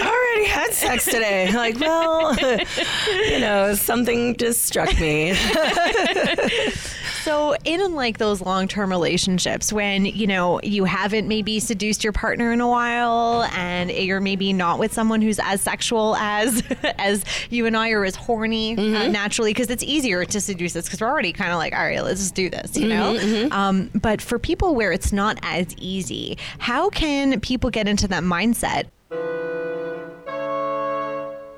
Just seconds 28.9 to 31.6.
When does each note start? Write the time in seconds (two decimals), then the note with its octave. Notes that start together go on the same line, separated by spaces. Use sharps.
29.11 D3 E3 F3 B4
30.27 D3 A3 C#5